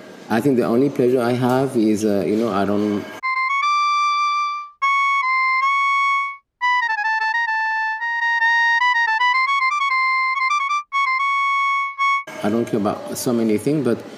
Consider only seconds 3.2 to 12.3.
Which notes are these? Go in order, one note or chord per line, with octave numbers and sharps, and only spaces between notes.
C6
C6
C#6
D6
C#6
C6
C#6
B5
A#5
A5
G#5
A5
A5
A#5
A5
A#5
A#5
A#5
B5
A#5
A5
B5
C6
C#6
C6
D6
C#6
C6
C#6
C6
D6
C#6
D6
C#6
C6
C#6
C#6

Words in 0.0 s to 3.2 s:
I think the only pleasure I have is, uh, you know, I don't,